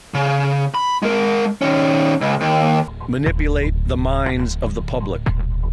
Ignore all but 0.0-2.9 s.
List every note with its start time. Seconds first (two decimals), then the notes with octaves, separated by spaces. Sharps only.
0.14 C#3
0.74 B5
1.02 G#3 A#4
1.62 D#3 C#4
2.21 C#2
2.41 D#2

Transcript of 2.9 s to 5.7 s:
manipulate the minds of the public.